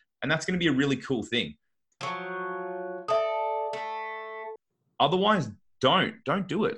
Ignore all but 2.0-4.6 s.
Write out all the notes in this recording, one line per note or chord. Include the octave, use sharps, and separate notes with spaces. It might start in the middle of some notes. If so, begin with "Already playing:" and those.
F3 F#3
A4 D5 E5 D#6
A3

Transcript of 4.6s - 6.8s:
Otherwise don't don't do it.